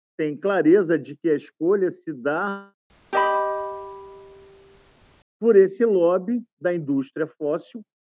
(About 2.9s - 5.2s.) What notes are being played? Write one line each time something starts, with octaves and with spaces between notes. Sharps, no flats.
G4 D#5 B5